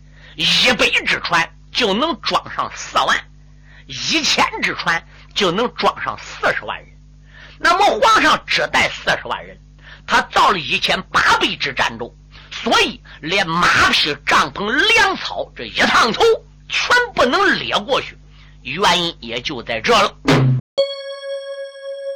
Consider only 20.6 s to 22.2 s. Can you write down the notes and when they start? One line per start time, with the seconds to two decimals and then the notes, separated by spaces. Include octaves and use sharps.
20.78 C#5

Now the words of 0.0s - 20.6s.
一百只船就能装上四万，一千只船就能装上四十万人。那么皇上只带四十万人，他造了一千八百只战舟，所以连马匹、帐篷、粮草这一趟头。全不能掠过去，原因也就在这了。